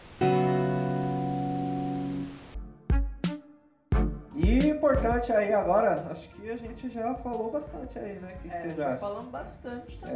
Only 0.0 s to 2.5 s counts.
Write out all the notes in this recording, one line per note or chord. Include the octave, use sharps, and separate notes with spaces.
C#3 F#3 B3 F4 F#4 E5